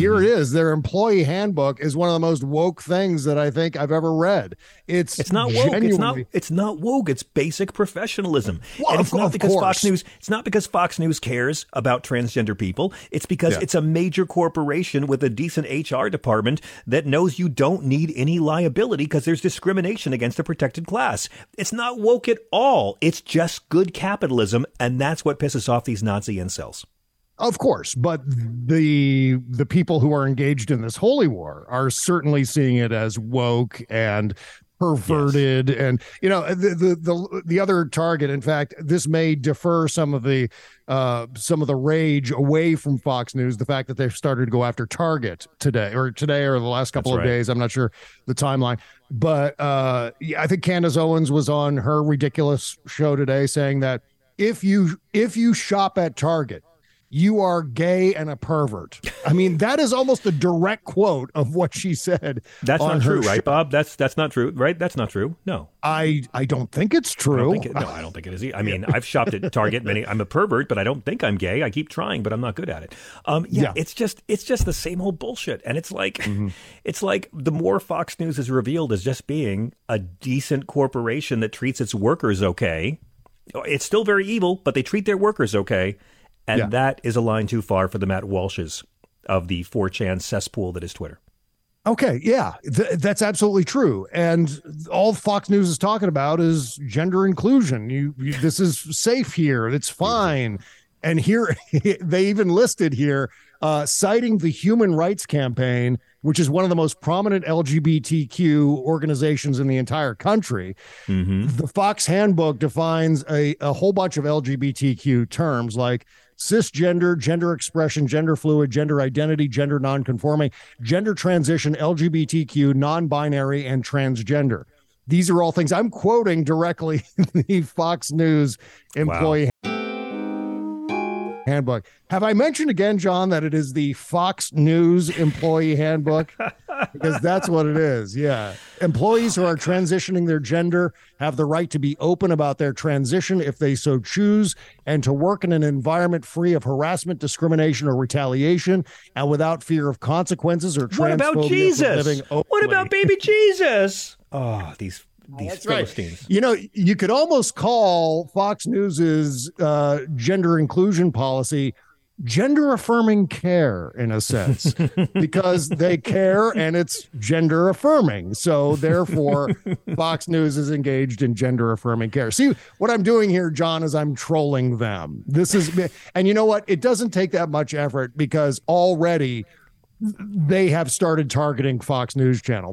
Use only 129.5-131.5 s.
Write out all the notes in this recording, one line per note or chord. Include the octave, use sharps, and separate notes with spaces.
A3 B3 C4 G4
G#3 D#4
G#3 F4 F#4 G5 G#5
A#4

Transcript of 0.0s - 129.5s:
here it is. Their employee handbook is one of the most woke things that I think I've ever read. It's it's not woke. It's not it's not woke. It's basic professionalism. Well, and it's of, not because. Fox News it's not because Fox News cares about transgender people. It's because yeah. it's a major corporation with a decent HR department that knows you don't need any liability because there's discrimination against a protected class. It's not woke at all. It's just good capitalism and that's what pisses off these Nazi incels. Of course, but the the people who are engaged in this holy war are certainly seeing it as woke and perverted yes. and you know the, the the the other target in fact this may defer some of the uh some of the rage away from Fox News the fact that they've started to go after Target today or today or the last couple That's of right. days I'm not sure the timeline but uh I think Candace Owens was on her ridiculous show today saying that if you if you shop at Target you are gay and a pervert. I mean, that is almost a direct quote of what she said. That's not true, right, Bob? That's that's not true, right? That's not true. No, I I don't think it's true. I think it, no, I don't think it is. I mean, I've shopped at Target many. I'm a pervert, but I don't think I'm gay. I keep trying, but I'm not good at it. Um, yeah, yeah. it's just it's just the same old bullshit, and it's like mm-hmm. it's like the more Fox News is revealed as just being a decent corporation that treats its workers okay. It's still very evil, but they treat their workers okay and yeah. that is a line too far for the Matt Walshes of the 4chan cesspool that is Twitter. Okay, yeah, th- that's absolutely true. And all Fox News is talking about is gender inclusion. You, you this is safe here. It's fine. And here they even listed here uh, citing the Human Rights Campaign, which is one of the most prominent LGBTQ organizations in the entire country. Mm-hmm. The Fox Handbook defines a, a whole bunch of LGBTQ terms like cisgender, gender expression, gender fluid, gender identity, gender nonconforming, gender transition, LGBTQ, non binary, and transgender. These are all things I'm quoting directly the Fox News employee wow.